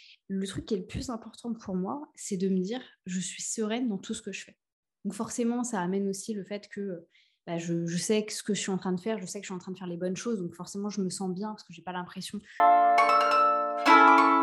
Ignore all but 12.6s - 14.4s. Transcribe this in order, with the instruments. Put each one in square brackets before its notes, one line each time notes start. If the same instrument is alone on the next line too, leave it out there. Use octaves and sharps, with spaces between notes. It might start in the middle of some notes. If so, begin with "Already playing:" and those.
Already playing: [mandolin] A#3 D4 F4 A4
C#6
E6
F6
E6
C#4 E4 A4 E6
D6
C#6